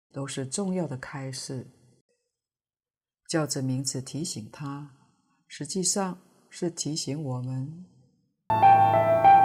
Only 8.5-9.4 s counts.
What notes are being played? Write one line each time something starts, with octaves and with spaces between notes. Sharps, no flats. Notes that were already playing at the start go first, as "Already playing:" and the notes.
Already playing: A2 A5
G5
E5
G5